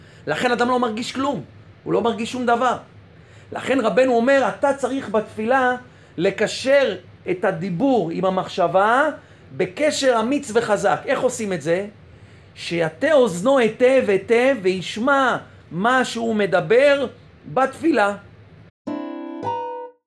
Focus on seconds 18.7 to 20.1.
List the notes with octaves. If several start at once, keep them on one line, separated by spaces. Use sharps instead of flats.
C4 D4 E4
B4 G#5 A#5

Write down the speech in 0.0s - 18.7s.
לכן אדם לא מרגיש כלום, הוא לא מרגיש שום דבר. לכן רבנו אומר, אתה צריך בתפילה לקשר את הדיבור עם המחשבה בקשר אמיץ וחזק. איך עושים את זה? שיטה אוזנו היטב היטב וישמע מה שהוא מדבר בתפילה.